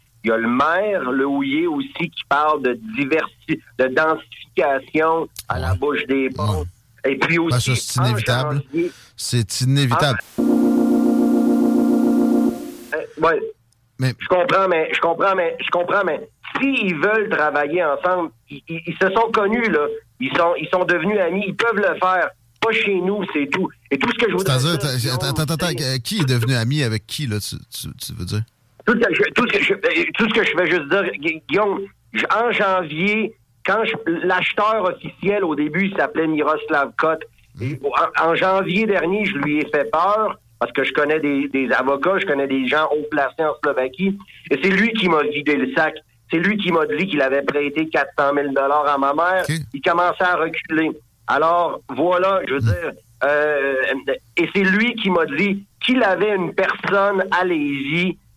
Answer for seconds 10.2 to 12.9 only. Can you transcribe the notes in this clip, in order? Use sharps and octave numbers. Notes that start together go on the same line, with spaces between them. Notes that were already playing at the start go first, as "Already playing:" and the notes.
A#3 C4 D4 F4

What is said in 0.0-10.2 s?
Il y a le maire, le Houillet aussi, qui parle de diversi de densification à la bouche des ponts. Et puis aussi, Ben, ça, c'est inévitable. C'est inévitable.